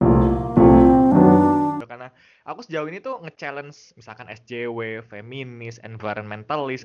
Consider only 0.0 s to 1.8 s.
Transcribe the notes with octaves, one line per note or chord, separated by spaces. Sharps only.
C2 A#2 F3 A3 A#3
C2 A#2 F3 A3 C4
F#2 D#3 F#3 B3 D4